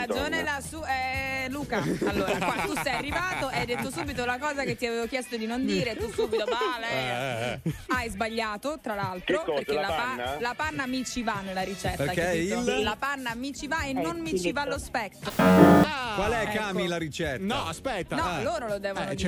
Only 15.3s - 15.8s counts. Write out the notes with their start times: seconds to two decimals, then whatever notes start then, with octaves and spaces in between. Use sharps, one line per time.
15.39 F#2
15.57 D3 F3 G#3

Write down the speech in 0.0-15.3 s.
ragione la su eh, Luca. Allora, qua tu sei arrivato e hai detto subito la cosa che ti avevo chiesto di non dire. Tu subito, vale. Eh, eh. Hai sbagliato, tra l'altro, Che cosa, perché la la, pa- panna? la panna mi ci va nella ricetta. Perché il- La panna mi ci va e non il mi ci va lo specchio.